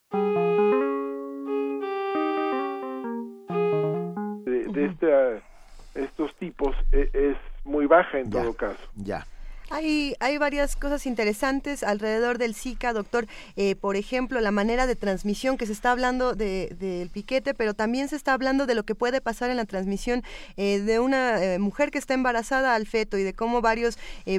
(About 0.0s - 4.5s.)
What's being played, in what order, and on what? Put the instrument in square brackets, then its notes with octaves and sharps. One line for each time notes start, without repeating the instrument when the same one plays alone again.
[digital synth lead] G3 [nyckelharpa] G#4
[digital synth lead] F3
G#3
C4
C#4
[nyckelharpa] G#4
G4
[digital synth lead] D#4
D#4
C4
C#4
C4
A#3
[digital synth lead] F3 [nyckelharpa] G#4
[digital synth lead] D#3
D#3
F3
G#3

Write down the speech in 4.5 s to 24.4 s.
de, de esta- estos tipos e- es muy baja en todo caso. Ya. Hay, hay varias cosas interesantes alrededor del Zika, doctor. Eh, por ejemplo, la manera de transmisión que se está hablando de- del piquete, pero también se está hablando de lo que puede pasar en la transmisión eh, de una eh, mujer que está embarazada al feto y de cómo varios eh,